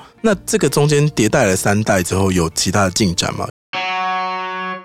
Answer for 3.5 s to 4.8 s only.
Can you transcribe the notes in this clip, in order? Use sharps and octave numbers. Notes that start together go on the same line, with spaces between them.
F#3